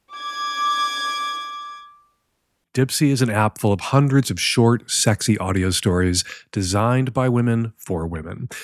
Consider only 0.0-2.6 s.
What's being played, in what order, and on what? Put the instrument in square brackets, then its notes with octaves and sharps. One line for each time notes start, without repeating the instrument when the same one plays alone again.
[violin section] D6 G#6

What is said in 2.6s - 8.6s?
Dipsea is an app full of hundreds of short, sexy audio stories designed by women for women.